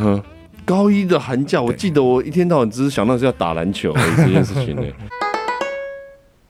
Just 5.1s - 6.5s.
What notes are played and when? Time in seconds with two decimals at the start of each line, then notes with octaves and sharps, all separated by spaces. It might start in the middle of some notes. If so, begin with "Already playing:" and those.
Already playing: B4
5.21 G#4
5.34 A4
5.48 B4
5.61 C#5